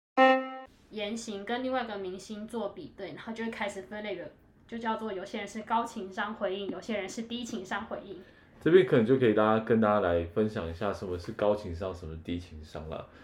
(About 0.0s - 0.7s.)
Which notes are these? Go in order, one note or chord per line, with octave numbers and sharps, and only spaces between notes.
C4